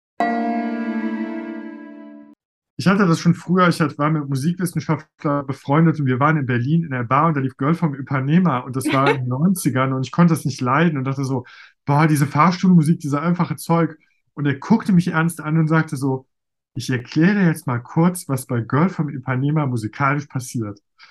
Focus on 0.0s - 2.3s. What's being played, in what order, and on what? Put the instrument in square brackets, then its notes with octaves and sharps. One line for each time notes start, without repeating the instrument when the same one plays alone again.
[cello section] A3 E4 [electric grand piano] A#3 [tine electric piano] D4 [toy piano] F5